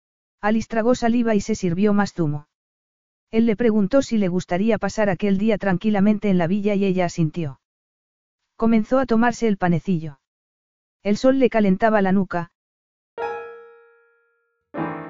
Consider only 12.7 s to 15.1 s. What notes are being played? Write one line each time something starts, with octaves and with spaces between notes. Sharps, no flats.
A#4 E5 G#5
D#3 E3 A3 C4 D4